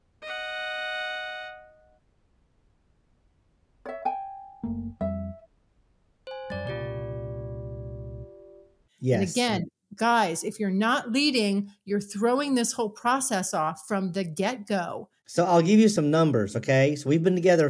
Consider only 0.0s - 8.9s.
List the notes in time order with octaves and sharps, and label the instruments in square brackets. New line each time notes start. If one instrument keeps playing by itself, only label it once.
[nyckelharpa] D#5 F#5
[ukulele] C#5 E5
G5 G#5
[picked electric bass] F#1 A3 A#3
[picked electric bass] F2 G3 [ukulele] E5
[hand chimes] C5 G#5
[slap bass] F#2 G3 [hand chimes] D5 A6
[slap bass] C2 A#2 C#3 [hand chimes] F4 G4 D5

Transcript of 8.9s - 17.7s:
yes And again, guys, if you're not leading, you're throwing this whole process off from the get go. so i'll give you some numbers okay so we've been together